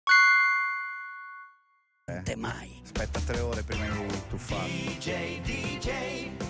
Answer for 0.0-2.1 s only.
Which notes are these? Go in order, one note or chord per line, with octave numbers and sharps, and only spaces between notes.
C#6 F#6 C7